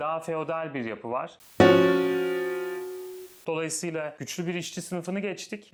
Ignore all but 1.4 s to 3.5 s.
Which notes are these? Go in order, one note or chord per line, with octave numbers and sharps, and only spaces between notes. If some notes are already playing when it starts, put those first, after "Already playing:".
F3 C#4 F#4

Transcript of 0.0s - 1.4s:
Daha feodal bir yapı var.